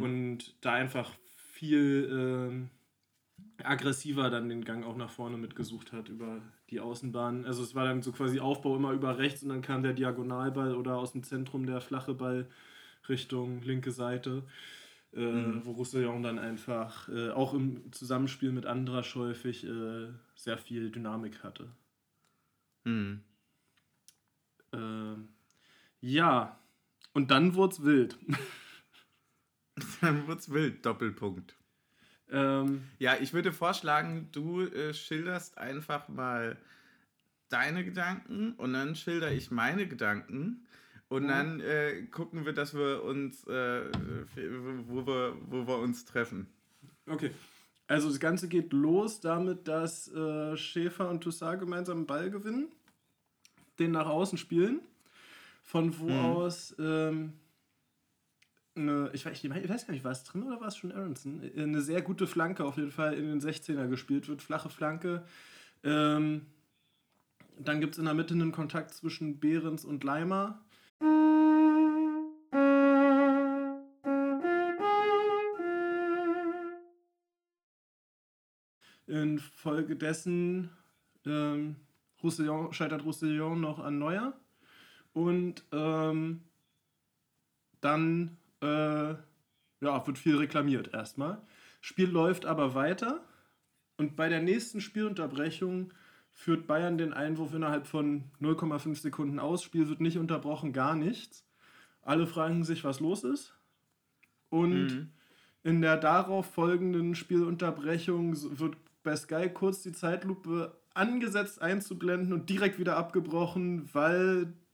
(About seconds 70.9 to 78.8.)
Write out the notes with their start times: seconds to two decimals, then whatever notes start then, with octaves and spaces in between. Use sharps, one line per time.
71.02 D#4
72.54 C#4
74.06 C#4
74.43 F4
74.81 G#4
75.57 F4